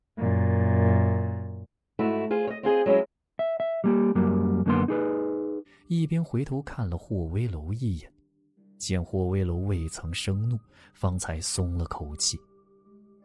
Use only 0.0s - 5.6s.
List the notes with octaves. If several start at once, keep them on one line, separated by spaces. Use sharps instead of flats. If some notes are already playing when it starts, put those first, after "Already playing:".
F#2 A#2
G#2 A3 E4 F#4
F4 G#4 C5
C#5 D#5
C4 F4 G#4 D#5
F#3 G#3 C#4 E4 F4
E5
E5
G3 A#3 G4
F#2 F#3 G3 A#3
F#2 D3 A#3 B3 C6
D#4 G#4 B4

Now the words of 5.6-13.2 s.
一边回头看了霍威楼一眼，见霍威楼未曾生怒，方才松了口气。